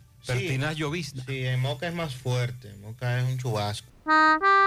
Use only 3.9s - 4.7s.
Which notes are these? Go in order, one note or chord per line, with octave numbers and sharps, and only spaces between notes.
D#4
G4